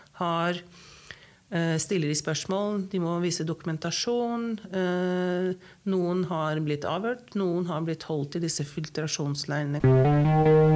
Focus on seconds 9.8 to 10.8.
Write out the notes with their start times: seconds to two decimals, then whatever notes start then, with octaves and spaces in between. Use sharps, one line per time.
9.84 C3
10.05 D3
10.25 D#3
10.45 D#3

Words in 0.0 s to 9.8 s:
har stiller de spørsmål, de må vise dokumentasjon. Noen har blitt avhørt, noen har blitt holdt i disse filtrasjonsleirene